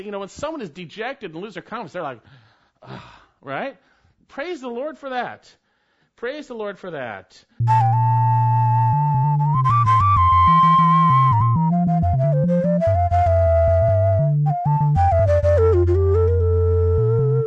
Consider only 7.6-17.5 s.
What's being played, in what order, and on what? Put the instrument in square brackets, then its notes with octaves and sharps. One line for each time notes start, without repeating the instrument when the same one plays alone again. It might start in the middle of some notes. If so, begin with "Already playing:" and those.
Already playing: [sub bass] A#2
[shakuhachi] A5
G5
A5
[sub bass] D3
C3
D3
[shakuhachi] A5
A#5
[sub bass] C3 [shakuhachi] C6
[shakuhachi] C6
[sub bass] A#2 [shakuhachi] D6
[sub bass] A2 [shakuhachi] C6
[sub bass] G2 [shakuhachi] D6
[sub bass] F2 [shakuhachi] C6
[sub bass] F2
E3
E3
E3
C3
[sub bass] A2 [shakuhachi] A#5
[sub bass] A#2 [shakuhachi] C6
[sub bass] E3 [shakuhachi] A#5
[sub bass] F3 [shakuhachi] F5
[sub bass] E3 [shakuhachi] F5
[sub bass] F2 [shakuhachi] F5
[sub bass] C3 [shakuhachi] E5
[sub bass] D3
[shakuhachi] C5
[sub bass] F3 [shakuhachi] C5
[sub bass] F3 [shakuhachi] D5
[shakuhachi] E5
[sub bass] G2
[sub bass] F2 [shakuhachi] F5
[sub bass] F2 [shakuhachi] F5
[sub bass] F2 [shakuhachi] E5
[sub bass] E2
F2
A2
G2
D3
[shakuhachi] G5
F5
[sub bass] D3 [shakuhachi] A5
[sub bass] D3
[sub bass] F2 [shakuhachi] G5
[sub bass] F2 [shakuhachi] E5
[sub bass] G2
[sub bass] F2 [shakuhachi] D5
[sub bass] F2 [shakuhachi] D5
[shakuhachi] A4
F4
F4
G4
A4
A#4
A4
[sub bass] A#2
C3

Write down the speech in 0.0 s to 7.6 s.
You know, when someone is dejected and lose their confidence, they're like, ah, right? Praise the Lord for that. Praise the Lord for that.